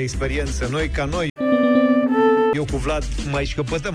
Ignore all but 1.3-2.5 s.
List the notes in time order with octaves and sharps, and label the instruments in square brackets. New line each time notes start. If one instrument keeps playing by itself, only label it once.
[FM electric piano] C4 [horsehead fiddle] D5
[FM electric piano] B3
B3
C4
[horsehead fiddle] A4